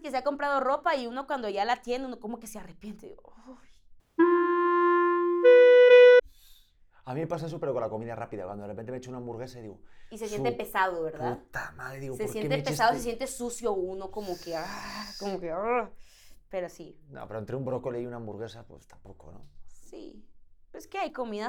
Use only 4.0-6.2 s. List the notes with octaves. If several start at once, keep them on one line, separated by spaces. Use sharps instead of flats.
E4
F4
B4
B4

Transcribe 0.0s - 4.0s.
que se ha comprado ropa y uno cuando ya la tiene, uno como que se arrepiente.